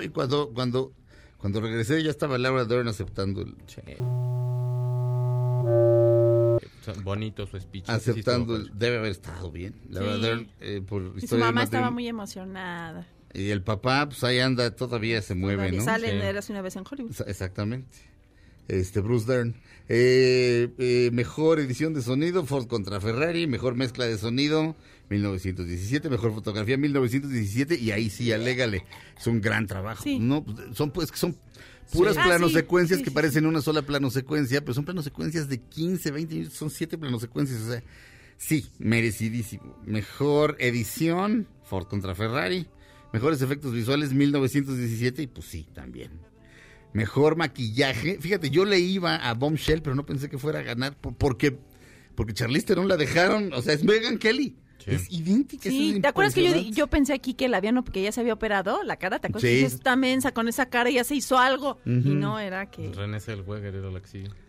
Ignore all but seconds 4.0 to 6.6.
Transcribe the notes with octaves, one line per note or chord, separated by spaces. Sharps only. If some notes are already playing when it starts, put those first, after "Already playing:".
Already playing: B2
A#2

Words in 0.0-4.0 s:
Y cuando, cuando, cuando regresé ya estaba Laura Dern aceptando el,